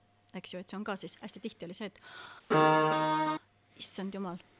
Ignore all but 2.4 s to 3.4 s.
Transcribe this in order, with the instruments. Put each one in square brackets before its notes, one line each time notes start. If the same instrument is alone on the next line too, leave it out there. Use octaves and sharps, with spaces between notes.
[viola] D#3
D#4